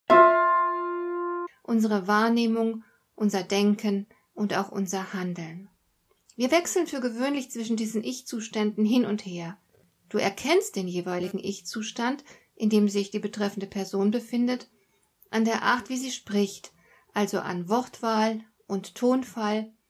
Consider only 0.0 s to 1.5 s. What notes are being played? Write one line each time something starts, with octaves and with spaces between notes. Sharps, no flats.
F4 E5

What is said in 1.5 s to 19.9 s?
unsere Wahrnehmung, unser Denken und auch unser Handeln. Wir wechseln für gewöhnlich zwischen diesen Ich-Zuständen hin und her. Du erkennst den jeweiligen Ich-Zustand, in dem sich die betreffende Person befindet, an der Art, wie sie spricht, also an Wortwahl und Tonfall,